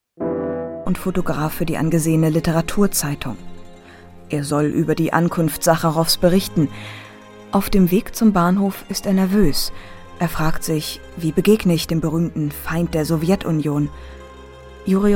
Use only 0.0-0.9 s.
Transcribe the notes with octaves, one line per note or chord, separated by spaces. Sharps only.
F2 D3 E3 G3 B3 E4